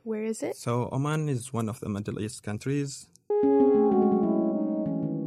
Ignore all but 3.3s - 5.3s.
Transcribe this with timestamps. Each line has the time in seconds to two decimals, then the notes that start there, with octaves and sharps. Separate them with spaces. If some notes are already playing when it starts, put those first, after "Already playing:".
Already playing: G#4
3.43 C#4
3.60 C4
3.75 A3
3.92 G#3 F#4
4.02 G#3
4.12 F#3
4.23 F#3 E4
4.55 D#4
4.86 E3 C#4
5.03 D#3